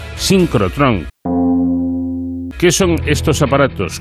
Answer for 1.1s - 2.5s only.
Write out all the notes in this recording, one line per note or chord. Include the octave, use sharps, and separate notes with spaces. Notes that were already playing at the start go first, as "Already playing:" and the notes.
F2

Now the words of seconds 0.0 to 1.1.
Synchrotron.